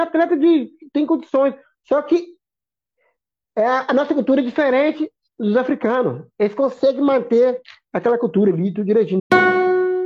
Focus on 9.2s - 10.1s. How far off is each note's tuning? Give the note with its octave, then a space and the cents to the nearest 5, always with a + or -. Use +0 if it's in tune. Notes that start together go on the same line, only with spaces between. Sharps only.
F#4 -10